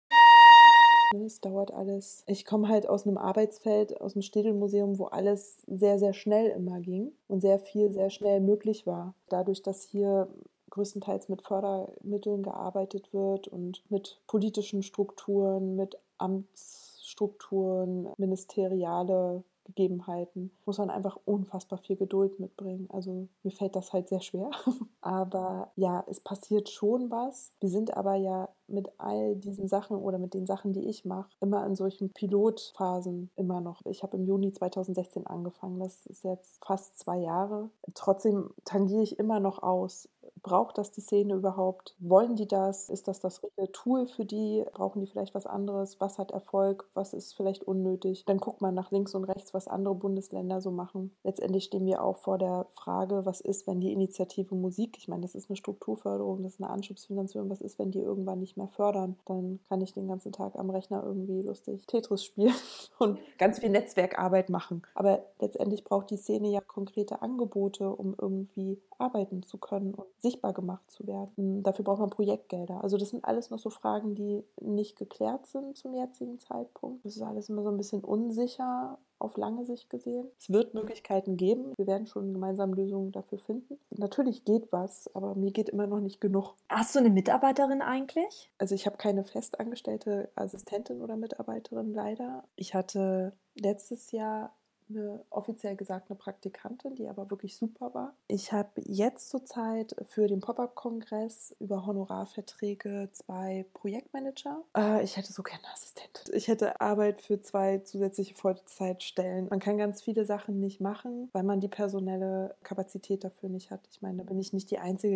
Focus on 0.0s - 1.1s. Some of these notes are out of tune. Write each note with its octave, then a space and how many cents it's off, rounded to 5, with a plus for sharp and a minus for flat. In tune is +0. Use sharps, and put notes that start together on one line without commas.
A#5 +15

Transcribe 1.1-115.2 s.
Ne? Es dauert alles. Ich komme halt aus einem Arbeitsfeld, aus dem Städelmuseum, wo alles sehr, sehr schnell immer ging und sehr viel sehr schnell möglich war. Dadurch, dass hier größtenteils mit Fördermitteln gearbeitet wird und mit politischen Strukturen, mit Amtsstrukturen, ministeriale Gegebenheiten muss man einfach unfassbar viel Geduld mitbringen. Also mir fällt das halt sehr schwer. aber ja, es passiert schon was. Wir sind aber ja mit all diesen Sachen oder mit den Sachen, die ich mache, immer in solchen Pilotphasen immer noch. Ich habe im Juni 2016 angefangen. Das ist jetzt fast zwei Jahre. Trotzdem tangiere ich immer noch aus. Braucht das die Szene überhaupt? Wollen die das? Ist das das richtige Tool für die? Brauchen die vielleicht was anderes? Was hat Erfolg? Was ist vielleicht unnötig? Dann guckt man nach links und rechts, was andere Bundesländer so machen. Letztendlich stehen wir auch vor der Frage, was ist, wenn die Initiative Musik, ich meine, das ist eine Strukturförderung, das ist eine Anschubsfinanzierung, was ist, wenn die irgendwann nicht mehr fördern? Dann kann ich den ganzen Tag am Rechner irgendwie lustig Tetris spielen und ganz viel Netzwerkarbeit machen. Aber letztendlich braucht die Szene ja konkrete Angebote, um irgendwie arbeiten zu können und sichtbar gemacht zu werden. Dafür braucht man Projektgelder. Also das sind alles noch so Fragen, die nicht geklärt sind zum jetzigen Zeitpunkt. Das ist alles immer so ein bisschen unsicher auf lange Sicht gesehen. Es wird Möglichkeiten geben. Wir werden schon gemeinsam Lösungen dafür finden. Natürlich geht was, aber mir geht immer noch nicht genug. Hast du eine Mitarbeiterin eigentlich? Also ich habe keine festangestellte Assistentin oder Mitarbeiterin leider. Ich hatte letztes Jahr eine offiziell gesagt eine Praktikantin, die aber wirklich super war. Ich habe jetzt zurzeit für den Pop-up-Kongress über Honorarverträge zwei Projektmanager. Äh, ich hätte so gerne eine Assistentin. Ich hätte Arbeit für zwei zusätzliche Vollzeitstellen. Man kann ganz viele Sachen nicht machen, weil man die personelle Kapazität dafür nicht hat. Ich meine, da bin ich nicht die Einzige.